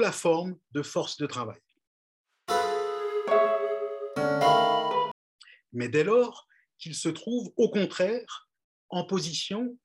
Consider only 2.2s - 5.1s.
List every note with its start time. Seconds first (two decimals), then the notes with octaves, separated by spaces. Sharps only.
2.49 F4 G#4 A4 B4
3.27 C#5 E5
4.17 D3 C#4
4.41 D#3 A3 F5 B5
4.91 B4